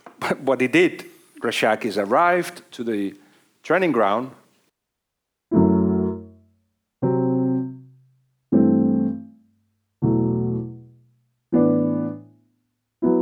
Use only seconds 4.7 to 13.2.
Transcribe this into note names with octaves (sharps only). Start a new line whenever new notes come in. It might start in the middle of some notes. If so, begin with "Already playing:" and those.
F#2 F#3 A3 E4
C3 F#3 C4
G2 E3 A3 C4
E2 B2 F#3 A3
A2 E3 B3 D4
F#3 B3 E4